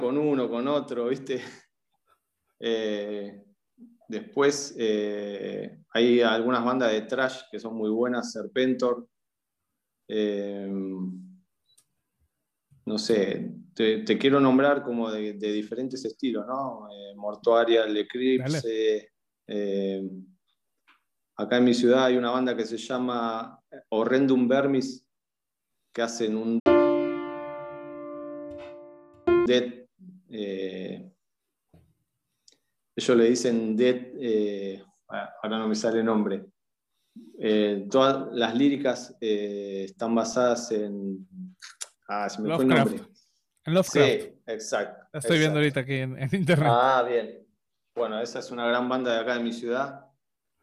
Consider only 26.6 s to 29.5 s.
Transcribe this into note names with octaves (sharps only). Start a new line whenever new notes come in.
D4 F4
F4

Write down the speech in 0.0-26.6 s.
con uno, con otro, ¿viste? después hay algunas bandas de trash que son muy buenas, Serpentor, eh, no sé, te, quiero nombrar como de, diferentes estilos, ¿no? Eh, Mortuaria, El Eclipse. Eh, acá en mi ciudad hay una banda que se llama Horrendum Vermis, que hacen un